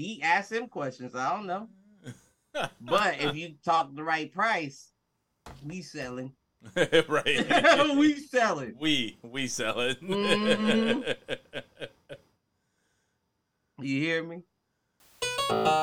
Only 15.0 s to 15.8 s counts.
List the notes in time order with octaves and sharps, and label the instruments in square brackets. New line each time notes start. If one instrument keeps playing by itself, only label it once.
[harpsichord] B4
C#5
A1
D#3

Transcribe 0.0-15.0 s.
He asked him questions. I don't know. But if you talk the right price, we selling. right. we selling. we we sell it. Mhm. You hear me?